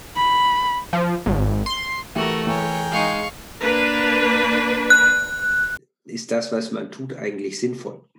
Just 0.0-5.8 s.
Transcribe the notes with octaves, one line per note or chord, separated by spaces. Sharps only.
B5
F3
G#1
C6
E3 A3 F#4 G4 A#4 E5
E3 G#4 A#4 C#5 G5
G#3 D#4 F5 C#6
A#3 D4 B4
F#6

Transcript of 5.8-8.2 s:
ist das, was man tut, eigentlich sinnvoll?